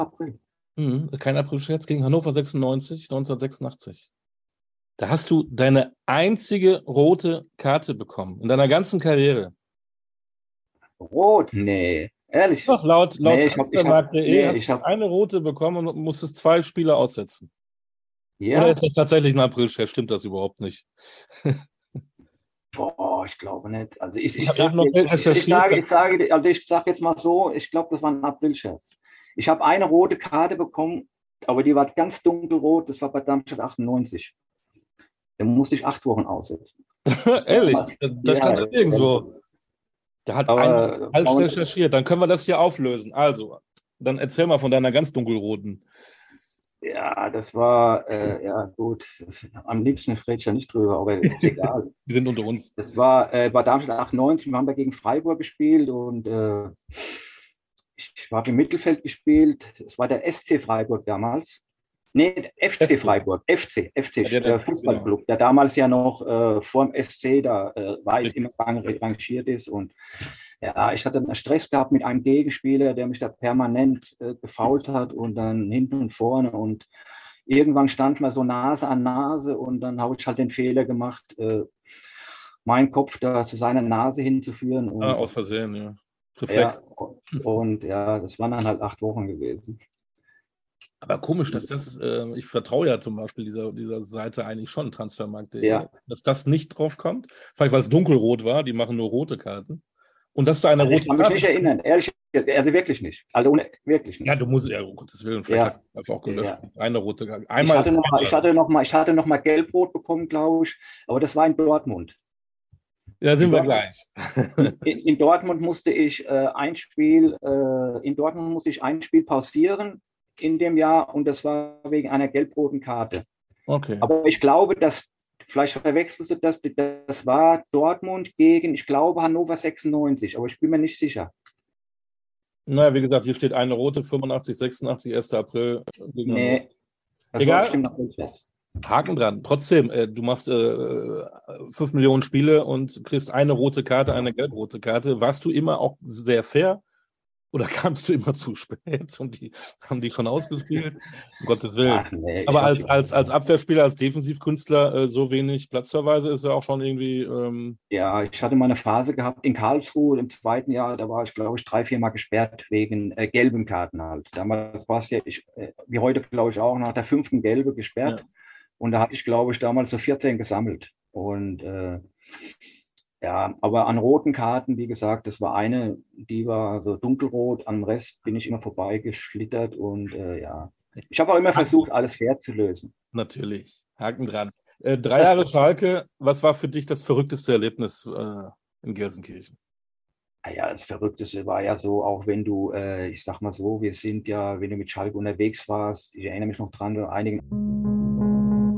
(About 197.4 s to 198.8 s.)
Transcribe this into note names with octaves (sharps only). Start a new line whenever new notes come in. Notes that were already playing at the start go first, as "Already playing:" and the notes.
Already playing: C#2
B2 G#3
C#2
B2 G#3
C#2
B2 G#3
C#2
G#3
B2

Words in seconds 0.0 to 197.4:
April. Mhm, kein April-Scherz gegen Hannover 96, 1986. Da hast du deine einzige rote Karte bekommen in deiner ganzen Karriere. Rot? Nee. Ehrlich? Doch, laut, laut nee, Transfermarkt.de nee, hast du eine rote bekommen und musstest zwei Spiele aussetzen. Ja. Oder ist das tatsächlich ein April-Scherz? Stimmt das überhaupt nicht? Boah, ich glaube nicht. Also ich, ich, ich, sag, ich, ich sage, ich sage, also ich sage jetzt mal so, ich glaube, das war ein April-Scherz. Ich habe eine rote Karte bekommen, aber die war ganz dunkelrot, das war bei Darmstadt 98. Da musste ich acht Wochen aussetzen. Ehrlich? Da, da ja, stand ja nirgendwo. Da hat einer falsch recherchiert. Dann können wir das hier auflösen. Also, dann erzähl mal von deiner ganz dunkelroten. Ja, das war, äh, ja gut, das, am liebsten rede ich ja nicht drüber, aber ist egal. wir sind unter uns. Das war äh, bei Darmstadt 98, wir haben da gegen Freiburg gespielt und äh, ich habe im Mittelfeld gespielt. Es war der SC Freiburg damals. Nee, FC Freiburg, FC, FC, ja, der, der Fußballclub, genau. der damals ja noch äh, vor dem SC da äh, weit im Rang rangiert ist und ja, ich hatte einen Stress gehabt mit einem Gegenspieler, der mich da permanent äh, gefault hat und dann hinten und vorne und irgendwann stand man so Nase an Nase und dann habe ich halt den Fehler gemacht, äh, meinen Kopf da zu seiner Nase hinzuführen. Und, ah, aus Versehen, ja. Reflex. Ja, und ja, das waren dann halt acht Wochen gewesen. Aber komisch, dass das, äh, ich vertraue ja zum Beispiel dieser, dieser Seite eigentlich schon, Transfermarkt.de, ja. dass das nicht drauf kommt. Vielleicht weil es dunkelrot war, die machen nur rote Karten. Und dass da eine also rote Ich kann mich nicht erinnern, ehrlich, also wirklich nicht. Also ohne, wirklich nicht. Ja, du musst, ja, um Gottes Willen, vielleicht ja. hast du einfach auch gelöscht. Ja. Eine rote Karte. Einmal ich hatte, noch mal, ich hatte ich hatte noch mal gelb-rot bekommen, glaube ich, aber das war in Dortmund. Da sind in wir gleich. in, in, Dortmund musste ich äh, ein Spiel, äh, in Dortmund musste ich ein Spiel pausieren in dem Jahr und das war wegen einer gelb-roten Karte. Okay. Aber ich glaube, dass Vielleicht verwechselst du das. Das war Dortmund gegen, ich glaube, Hannover 96, aber ich bin mir nicht sicher. Naja, wie gesagt, hier steht eine rote, 85, 86, 1. April. Nee, das Egal. Haken dran. Trotzdem, äh, du machst äh, 5 Millionen Spiele und kriegst eine rote Karte, eine gelb-rote Karte. Warst du immer auch sehr fair? Oder kamst du immer zu spät und die haben die schon ausgespielt? Um Gottes Willen. Ach, nee, Aber als, als, als Abwehrspieler, als Defensivkünstler äh, so wenig Platzverweise ist ja auch schon irgendwie. Ähm ja, ich hatte mal eine Phase gehabt in Karlsruhe im zweiten Jahr, da war ich, glaube ich, drei, vier Mal gesperrt wegen äh, gelben Karten halt. Damals war es ja, ich, äh, wie heute, glaube ich, auch nach der fünften Gelbe gesperrt. Ja. Und da hatte ich, glaube ich, damals so 14 gesammelt. Und äh, ja, aber an roten Karten, wie gesagt, das war eine, die war so dunkelrot, am Rest bin ich immer vorbeigeschlittert und äh, ja. Ich habe auch immer versucht, alles fair zu lösen. Natürlich, Haken dran. Äh, drei Jahre Schalke, was war für dich das verrückteste Erlebnis äh, in Gelsenkirchen? Naja, das Verrückteste war ja so, auch wenn du, äh, ich sag mal so, wir sind ja, wenn du mit Schalke unterwegs warst, ich erinnere mich noch dran, bei einigen